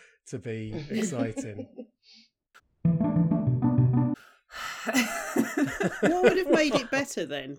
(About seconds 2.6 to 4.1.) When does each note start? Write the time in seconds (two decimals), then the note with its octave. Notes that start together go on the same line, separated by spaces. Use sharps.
2.85 E3
3.00 A3 D4
3.16 E3
3.31 A3 D4
3.47 B2
3.62 B3 D4
3.78 B2
3.93 B3 D4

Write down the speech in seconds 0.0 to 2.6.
to be exciting.